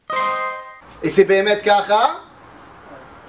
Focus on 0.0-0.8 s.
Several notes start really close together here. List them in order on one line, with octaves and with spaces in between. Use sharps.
D#5 C5 C6 G5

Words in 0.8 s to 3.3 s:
et c'est Behemet Kacha,